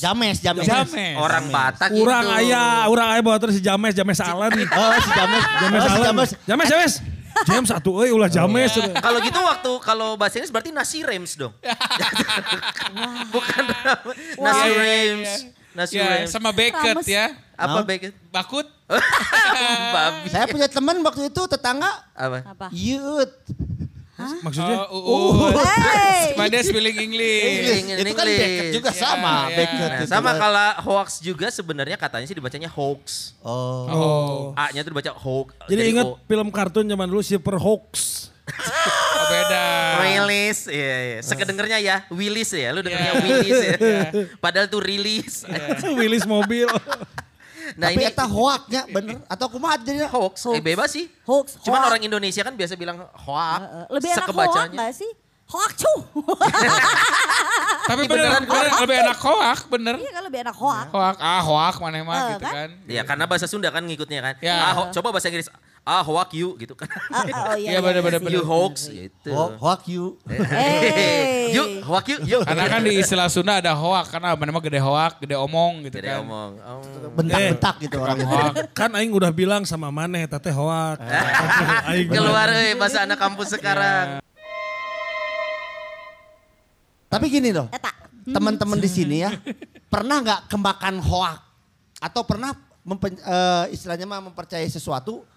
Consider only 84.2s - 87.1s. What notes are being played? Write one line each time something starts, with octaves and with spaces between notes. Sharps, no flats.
D#5 E5 C6